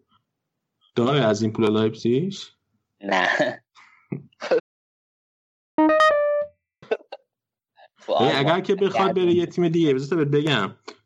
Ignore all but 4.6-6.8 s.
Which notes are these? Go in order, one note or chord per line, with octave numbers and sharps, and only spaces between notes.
D#4
D#5
D#5
D5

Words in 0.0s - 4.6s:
داره از این پول لایپزیگ؟ نه.